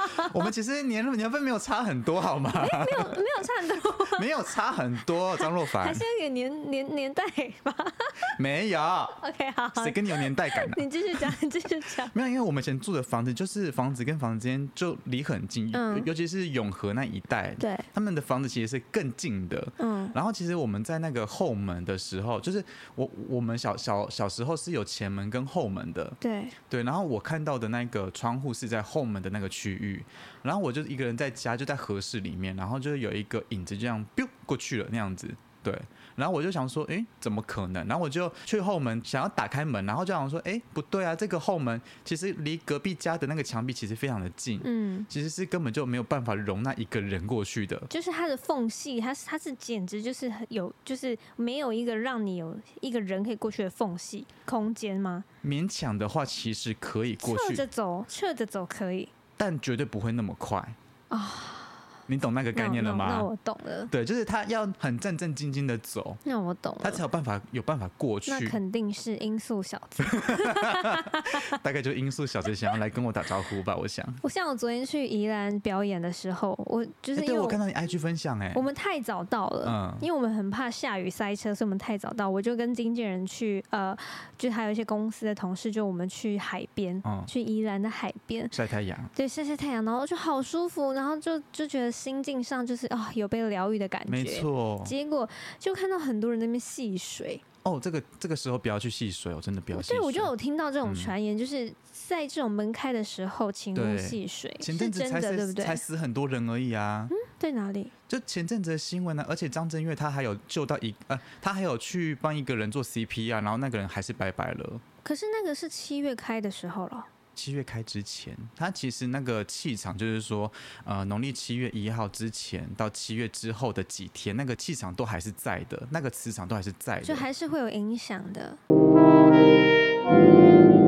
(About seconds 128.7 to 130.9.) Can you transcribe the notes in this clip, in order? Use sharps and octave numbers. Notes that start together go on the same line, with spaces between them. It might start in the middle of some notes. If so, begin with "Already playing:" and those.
Already playing: C2 C3 D#3
E4
A#4
A1 G2 D#3 F#3 B3 F4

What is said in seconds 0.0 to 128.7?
我们其实年年份没有差很多，好吗？没有没有差很多， 没有差很多，张若凡还是有点年年年代吧 没有，？OK，好，好谁跟你有年代感呢、你继续讲，你继续讲。没有，因为我们以前住的房子就是房子跟房子之间就离很近，尤其是永和那一带，对，他们的房子其实是更近的。嗯，然后其实我们在那个后门的时候，就是我我们小小小时候是有前门跟后门的，对，对。然后我看到的那个窗户是在后门的那个区域，然后我就一个人在家，就在合适里面，然后就有一个影子这样 biu 过去了那样子，对。然后我就想说，诶，怎么可能？然后我就去后门想要打开门，然后就想说，诶，不对啊，这个后门其实离隔壁家的那个墙壁其实非常的近，嗯，其实是根本就没有办法容纳一个人过去的。就是它的缝隙，它是它是简直就是有，就是没有一个让你有一个人可以过去的缝隙空间吗？勉强的话，其实可以过去侧着，走，侧着走可以但绝对不会那么快啊。你懂那个概念了吗？那那我懂了，对，就是他要很战战兢兢的走，那我懂了。他才有办法有办法过去。那肯定是音速小子。大概就音速小子想要来跟我打招呼吧，我想。我像我昨天去宜兰表演的时候，我就是哎，因为我看到你 IG 分享，哎我，们太早到了，嗯因为我们很怕下雨塞车，所以我们太早到。我就跟经纪人去，呃，就还有一些公司的同事，就我们去海边，嗯去宜兰的海边。晒太阳，对，晒晒太阳，然后就好舒服，然后就就觉得心境上就是啊、有被疗愈的感觉。没错。结果就看到很多人在那边戏水，哦，这个这个时候不要去戏水哦，真的不要戏水。对我就有听到这种嗯传言，就是在这种门开的时候，请勿戏水，前阵子才死对不对才？死很多人而已啊。嗯在哪里？就前阵子的新闻呢、而且张震岳他还有救到一呃，他还有去帮一个人做 CP 啊然后那个人还是拜拜了。可是那个是七月开的时候了。七月开之前，它其实那个气场就是说，呃，农历七月一号之前到七月之后的几天，那个气场都还是在的，那个磁场都还是在的，就还是会有影响的。